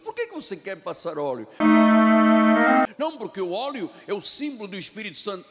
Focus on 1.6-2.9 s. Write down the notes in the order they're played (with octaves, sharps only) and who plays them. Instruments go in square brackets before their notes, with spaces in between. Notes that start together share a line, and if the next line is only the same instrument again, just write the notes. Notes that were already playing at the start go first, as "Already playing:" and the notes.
Already playing: [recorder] A3 [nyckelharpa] D#4
[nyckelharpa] D#4
[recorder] A#3
C4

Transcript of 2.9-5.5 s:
Não, porque o óleo é o símbolo do Espírito Santo.